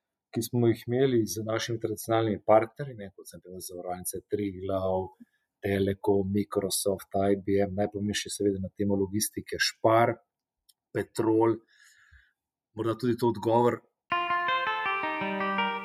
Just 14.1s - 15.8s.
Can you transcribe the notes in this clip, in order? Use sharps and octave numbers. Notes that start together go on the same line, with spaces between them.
F4
F4
C5
A4
G4
D#4
G3
G4
A#4